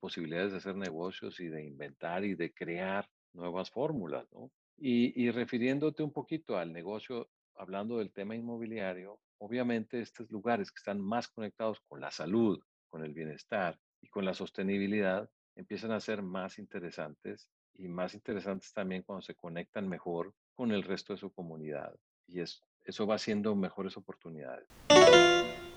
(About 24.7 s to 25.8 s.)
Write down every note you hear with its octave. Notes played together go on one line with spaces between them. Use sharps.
D4
F#4
E4
B4
F4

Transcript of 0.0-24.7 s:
posibilidades de hacer negocios y de inventar y de crear nuevas fórmulas, ¿no? Y, y refiriéndote un poquito al negocio hablando del tema inmobiliario, obviamente estos lugares que están más conectados con la salud, con el bienestar y con la sostenibilidad, empiezan a ser más interesantes y más interesantes también cuando se conectan mejor con el resto de su comunidad. Y es, eso va haciendo mejores oportunidades,